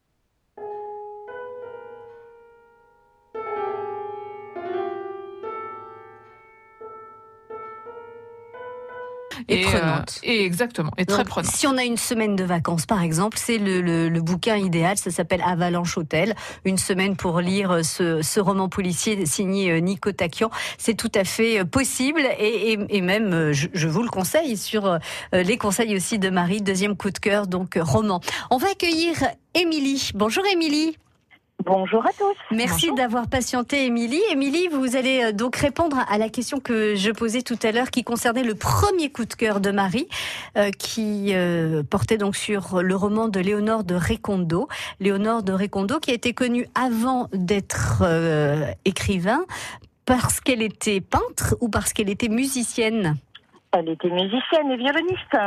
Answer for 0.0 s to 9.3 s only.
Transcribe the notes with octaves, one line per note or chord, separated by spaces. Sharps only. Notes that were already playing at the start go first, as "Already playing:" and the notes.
G#4
B4
A#4
A4
G#4
G4
G#4
F4
F#4
G4
A4
A4
A4
A#4
B4
B4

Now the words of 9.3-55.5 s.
Et euh, prenante. et exactement et très prenante. Si on a une semaine de vacances, par exemple, c'est le, le, le bouquin idéal. Ça s'appelle Avalanche Hôtel. Une semaine pour lire ce, ce roman policier signé euh, Nico Takian. C'est tout à fait euh, possible et, et, et même, euh, je, je vous le conseille sur euh, les conseils aussi de Marie. Deuxième coup de cœur, donc euh, roman. On va accueillir Émilie. Bonjour Émilie. Bonjour à tous. Merci d'avoir patienté, Émilie. Émilie, vous allez euh, donc répondre à la question que je posais tout à l'heure, qui concernait le premier coup de cœur de Marie, euh, qui euh, portait donc sur le roman de Léonore de Recondo. Léonore de Recondo, qui a été connue avant d'être écrivain, parce qu'elle était peintre ou parce qu'elle était musicienne. Elle était musicienne et violoniste.